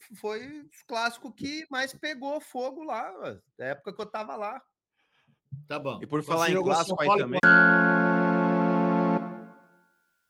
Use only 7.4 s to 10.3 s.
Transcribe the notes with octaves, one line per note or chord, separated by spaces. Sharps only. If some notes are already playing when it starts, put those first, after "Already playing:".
F3 A3 C#4 F6 F#6 G#6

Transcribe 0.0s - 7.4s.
foi o clássico que mais pegou fogo lá, na época que eu tava lá. Tá bom. E por falar Você em clássico São Paulo aí também.